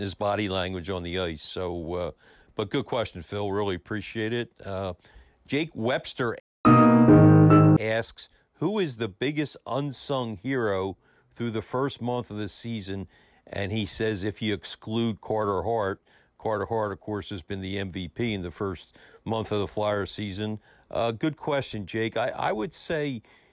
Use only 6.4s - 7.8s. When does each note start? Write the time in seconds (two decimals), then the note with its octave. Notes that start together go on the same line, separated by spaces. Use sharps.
6.65 B2 A#3 D#4 D#6
7.08 G#2 D#3 G#3
7.50 G#2 D#3 G#3 E6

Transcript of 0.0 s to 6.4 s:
his body language on the ice. So, uh, but good question, Phil. Really appreciate it. Uh, Jake Webster